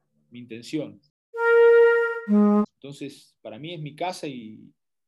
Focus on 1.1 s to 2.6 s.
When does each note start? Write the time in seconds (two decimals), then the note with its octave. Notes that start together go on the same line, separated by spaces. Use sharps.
1.35 A#4
2.28 G#3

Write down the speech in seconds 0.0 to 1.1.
mi intención.